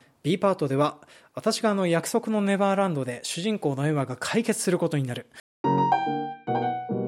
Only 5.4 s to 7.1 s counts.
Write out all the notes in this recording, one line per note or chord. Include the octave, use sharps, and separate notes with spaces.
C#3 F#3 A#3 A#5
A#5
G5
D3 A#3
B2 A#3 F#5
G5
F#5
B2 G3 A#3